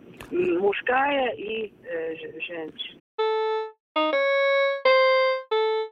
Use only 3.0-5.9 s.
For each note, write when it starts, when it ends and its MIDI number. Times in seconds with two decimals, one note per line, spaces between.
3.19 3.65 69
3.96 4.11 63
4.13 4.77 73
4.85 5.37 72
5.51 5.82 69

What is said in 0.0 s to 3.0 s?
Мужская и э, женщина.